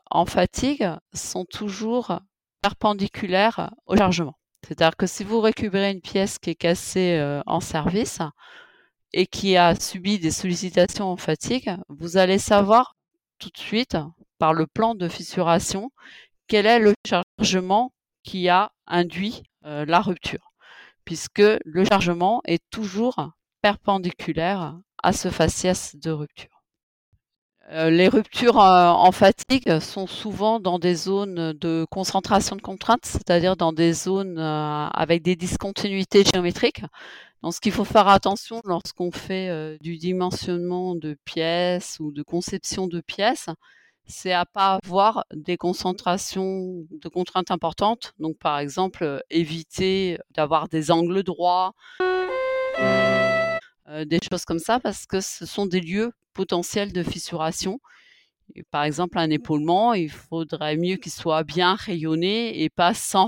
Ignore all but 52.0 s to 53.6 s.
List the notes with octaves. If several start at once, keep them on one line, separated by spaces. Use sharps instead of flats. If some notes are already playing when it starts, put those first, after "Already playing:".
Already playing: F#4
C5
B2 G3 C4 E5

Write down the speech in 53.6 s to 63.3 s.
des choses comme ça, parce que ce sont des lieux potentiels de fissuration par exemple, un épaulement, il faudrait mieux qu'il soit bien rayonné et pas sans